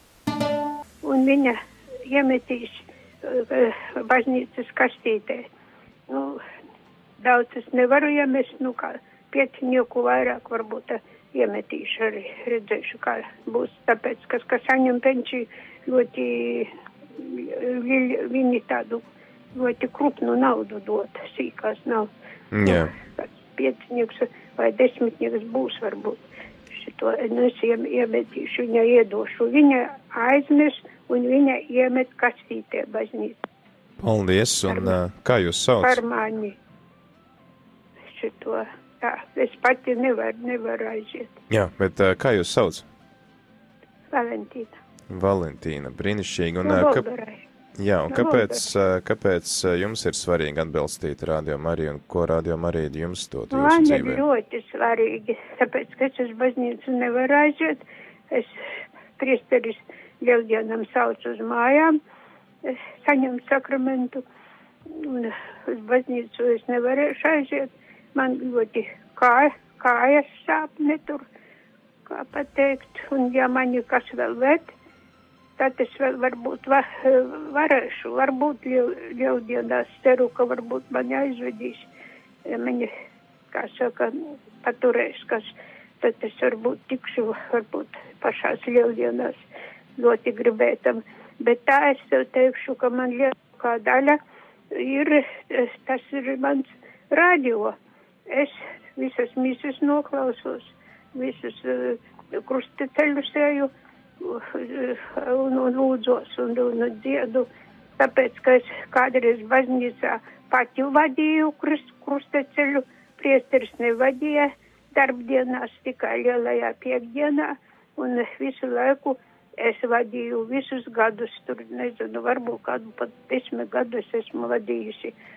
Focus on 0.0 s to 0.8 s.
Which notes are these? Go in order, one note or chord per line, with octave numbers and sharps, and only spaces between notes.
D4
D4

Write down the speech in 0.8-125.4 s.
un viņa iemetīs uh, baznīcas kastītē. Nu, daudz es nevaru iemest, nu kā piecinieku vairāk varbūt iemetīšu arī, redzēšu, kā būs, tāpēc, kas, kas saņem pensiju ļoti, viņi tādu ļoti krupnu naudu dot, sīkās nav. Jā. Nu, piecinieks vai desmitnieks būs varbūt. Šito nu, es iemetīšu, viņa iedošu. Viņa aiznes un viņa iemet kastītē baznīca. Paldies, un uh, kā jūs sauc? Par mani. Šito. Jā, es pati nevaru, nevaru aiziet. Jā, bet kā jūs sauc? Valentīna. Valentīna, brīnišķīgi. Un, no ka... Jā, un No kāpēc, uh, kāpēc jums ir svarīgi atbalstīt Radio Mariju un ko Radio Marija jums dod jūsu Man ir dzīvē? ļoti svarīgi, tāpēc, ka es uz baznīcu nevaru aiziet. Es priesteris Ļaudjanam sauc uz mājām, es saņemu sakramentu, un uz baznīcu es nevarēšu aiziet. Man ļoti kāja, kājas sāp netur, kā pateikt, un ja mani kas vēl ved, tad es vēl varbūt va, varēšu, varbūt ļaudienās ceru, ka varbūt mani aizvedīs, ja mani, kā saka, paturēs, kas, tad es varbūt tikšu, varbūt pašās ļaudienās ļoti gribētam. Bet tā es tev teikšu, ka man lielākā daļa ir, tas ir mans radio. Es visas misas noklausos, visus uh, krusteceļus eju uh, un, un lūdzos un, un, un dziedu, tāpēc, ka es kādreiz baznīcā pati vadīju krust, krusteceļu, priesteris nevadīja darbdienās, tikai lielajā piekdienā, un visu laiku es vadīju visus gadus, tur nezinu, varbūt kādu pat desmit gadus esmu vadījusi.